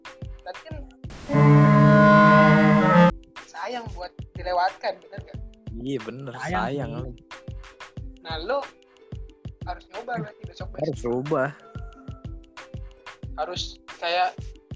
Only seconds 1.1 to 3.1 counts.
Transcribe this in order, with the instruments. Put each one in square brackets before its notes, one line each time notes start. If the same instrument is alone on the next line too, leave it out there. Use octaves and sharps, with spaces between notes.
[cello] D3 [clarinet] G#3
[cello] D#3
[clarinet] F#3
F3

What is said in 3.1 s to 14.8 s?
sayang buat dilewatkan bener gak Iya bener Sayang sayang. nah lo harus nyoba berarti besok besok. Harus rubah. harus kayak